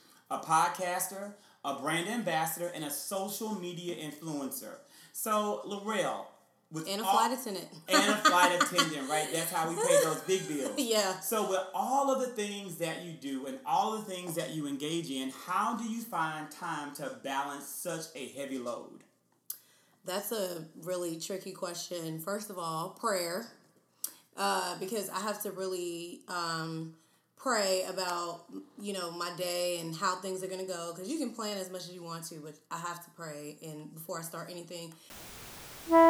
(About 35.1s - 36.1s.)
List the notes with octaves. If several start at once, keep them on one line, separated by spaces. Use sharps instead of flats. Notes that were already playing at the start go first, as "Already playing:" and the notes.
E4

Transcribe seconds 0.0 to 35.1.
a podcaster, a brand ambassador, and a social media influencer. So, Lorelle, with and a all- flight attendant. and a flight attendant, right? That's how we pay those big bills. yeah. So, with all of the things that you do and all the things that you engage in, how do you find time to balance such a heavy load? That's a really tricky question. First of all, prayer. Uh, because I have to really um, pray about, you know, my day and how things are going to go. Because you can plan as much as you want to, but I have to pray and before I start anything.